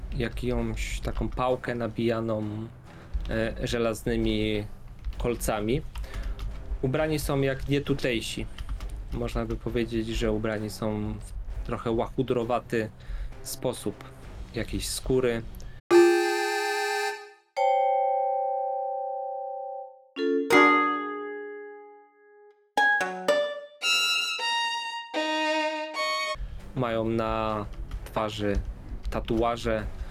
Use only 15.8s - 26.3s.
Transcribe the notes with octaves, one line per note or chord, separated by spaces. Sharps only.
F4 G#4 G5 A5
C5 C#5 G5 A5
C#4 F4 A4
D4 F#4 G#4 A#4 D#6
G#5
F#3
D5
E6 F6
A#5
D#4
D#5 C#6